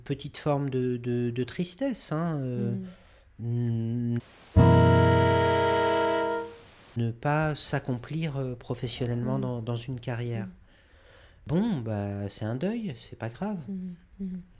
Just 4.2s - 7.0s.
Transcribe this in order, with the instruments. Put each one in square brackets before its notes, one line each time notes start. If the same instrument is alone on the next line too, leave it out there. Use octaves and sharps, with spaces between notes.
[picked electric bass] F#2 B2 E3 [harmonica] G#3 E4 A#4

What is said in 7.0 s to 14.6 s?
ne pas s'accomplir professionnellement Mhm. dans, dans une carrière. Bon, bah, c'est un deuil, c'est pas grave.